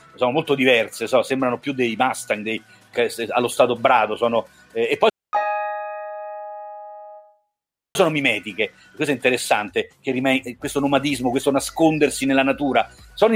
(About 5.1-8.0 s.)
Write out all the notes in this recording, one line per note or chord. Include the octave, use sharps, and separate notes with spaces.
D#5 G#5 D#6